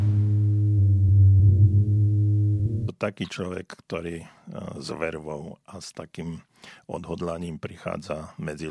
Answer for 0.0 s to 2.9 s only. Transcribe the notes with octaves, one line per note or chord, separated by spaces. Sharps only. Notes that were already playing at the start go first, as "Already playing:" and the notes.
Already playing: G#2
G2
G2
G#2
A#2
G#2
G#2
A#2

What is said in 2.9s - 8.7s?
to taký človek, ktorý s vervou a s takým odhodlaním prichádza medzi